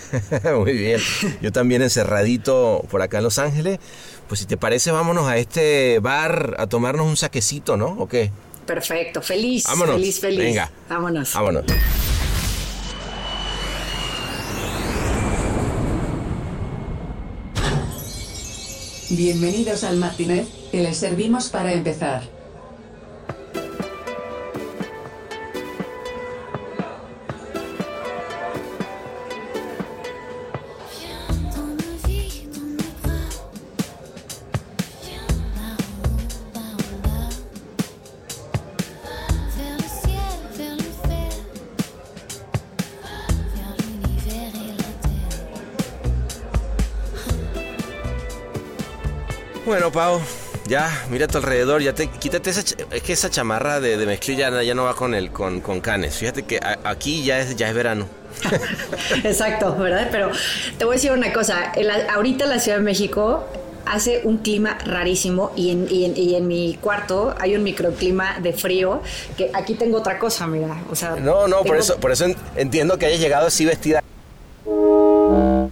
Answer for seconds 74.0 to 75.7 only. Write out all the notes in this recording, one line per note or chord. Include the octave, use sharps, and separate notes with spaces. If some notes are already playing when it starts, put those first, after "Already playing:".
D#4 G#4
C2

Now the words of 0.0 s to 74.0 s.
Muy bien. Yo también encerradito por acá en Los Ángeles. Pues si te parece, vámonos a este bar a tomarnos un saquecito, ¿no? ¿O qué? Perfecto, feliz. Vámonos. Feliz, feliz. Venga. Vámonos. Vámonos. Bienvenidos al matiné, que les servimos para empezar. Bueno, Pau, ya, mira a tu alrededor, ya te quítate esa, es que esa chamarra de, de mezclilla ya, no va con el con, con canes. Fíjate que a- aquí ya es ya es verano. Exacto, ¿verdad? Pero te voy a decir una cosa. ahorita la Ciudad de México hace un clima rarísimo y en, y en- y en mi cuarto hay un microclima de frío que aquí tengo otra cosa, mira. O sea, No, no, por eso, por eso en- entiendo que hayas llegado así vestida